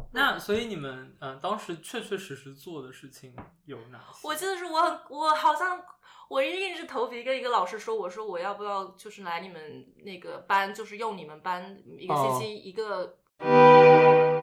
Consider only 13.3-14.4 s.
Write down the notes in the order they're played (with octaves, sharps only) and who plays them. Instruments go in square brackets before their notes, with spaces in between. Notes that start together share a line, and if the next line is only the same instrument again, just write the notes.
[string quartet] D#3 B3 G4 B4